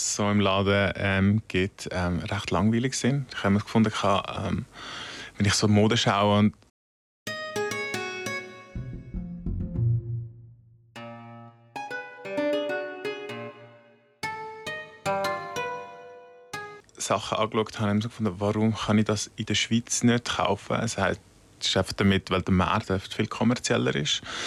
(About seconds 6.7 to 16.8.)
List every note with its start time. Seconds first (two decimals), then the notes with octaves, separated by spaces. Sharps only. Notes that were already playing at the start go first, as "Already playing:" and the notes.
7.27 D#5
7.56 G#4
7.71 C#5
7.94 F#4
8.26 C#5
8.75 C3
8.93 C3
9.14 F3 A#3
9.46 F#1
9.60 F3 A3
9.74 F#2 A#2
10.96 A#2
11.76 G#5
11.91 B4
12.25 G3
12.37 D4
12.53 G#4
12.69 F#4
13.05 G#4
13.29 A#2
14.23 A4
14.67 D#5
15.06 G3
15.24 F4
15.56 B4
16.53 G#4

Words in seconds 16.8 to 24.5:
Sachen angeschaut habe, habe ich gefunden, warum kann ich das in der Schweiz nicht kaufen? Es hat ist einfach damit, weil der Markt viel kommerzieller ist.